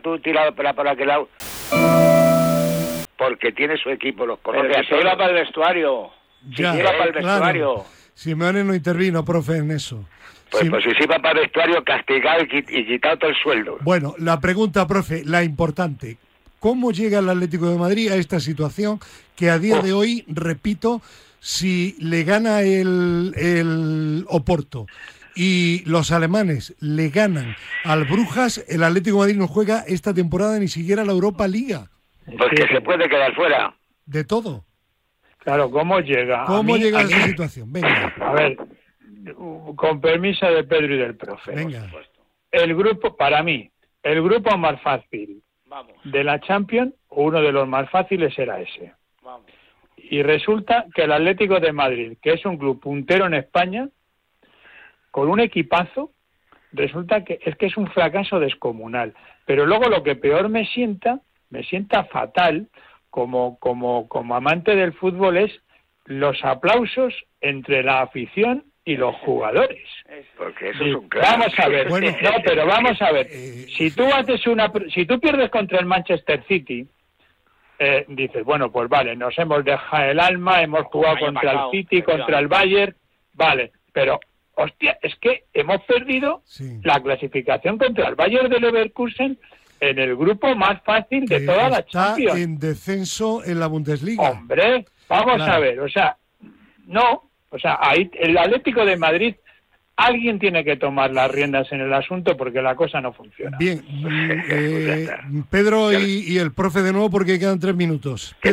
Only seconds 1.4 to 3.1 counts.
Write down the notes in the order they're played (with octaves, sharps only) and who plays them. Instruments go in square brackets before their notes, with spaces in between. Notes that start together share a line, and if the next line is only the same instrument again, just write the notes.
[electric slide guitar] E3 B3 C#4 [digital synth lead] D5 [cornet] E5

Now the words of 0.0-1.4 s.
tú, tira para, para aquel lado,